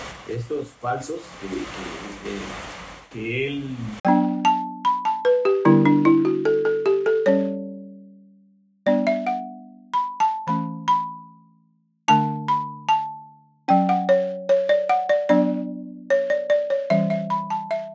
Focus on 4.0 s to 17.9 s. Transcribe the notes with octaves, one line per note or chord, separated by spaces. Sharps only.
F#3 B3 D4 G5
A5
B5
A5
B4
G4
D3 G3 B3 D4 E4
D4
E4
F#4
A4
A4
G4
A4
G3 C#4 C#5
G3 B3 D4 D5
E5
F#5
B5
A5
E3 A3 C#4 B5
B5
D3 A3 D4 A5
B5
A5
F#3 C#4 G5
F#5
C#5
C#5
D5
F#5
D5
F#3 B3 D4 D5
C#5
D5
D5
C#5
E3 G3 C#4 E5
E5
B5
A5
E5